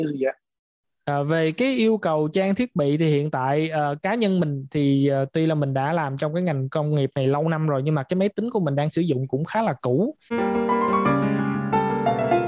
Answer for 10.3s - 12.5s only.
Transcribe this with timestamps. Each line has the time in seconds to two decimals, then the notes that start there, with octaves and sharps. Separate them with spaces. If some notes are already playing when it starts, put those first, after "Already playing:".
Already playing: A#3
10.38 G3
10.55 A#3
10.69 A#3 B5
10.81 C6
10.88 G3
10.93 C#6
11.05 C#3 D5 D6
11.22 G#3
11.39 G#3
11.55 C#3
11.73 G3 A4 A5
11.90 A#3
12.06 B2 F5
12.19 A#3 E5
12.31 F4 F5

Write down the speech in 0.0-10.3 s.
gì ạ? À, về cái yêu cầu trang thiết bị thì hiện tại uh, cá nhân mình thì uh, tuy là mình đã làm trong cái ngành công nghiệp này lâu năm rồi nhưng mà cái máy tính của mình đang sử dụng cũng khá là cũ.